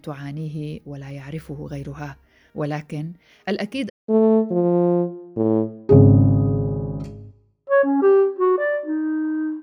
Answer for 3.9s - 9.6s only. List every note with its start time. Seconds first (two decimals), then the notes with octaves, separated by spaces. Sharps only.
4.09 A3
4.51 F3
5.37 A2
5.89 G#1 C#3 G#4
7.70 C#5
7.83 C#4
8.02 G4
8.39 F#4
8.58 D5
8.86 D#4